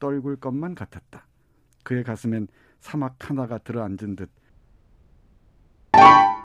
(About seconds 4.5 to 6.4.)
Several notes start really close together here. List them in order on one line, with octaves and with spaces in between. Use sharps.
A5 G5 C#6 B5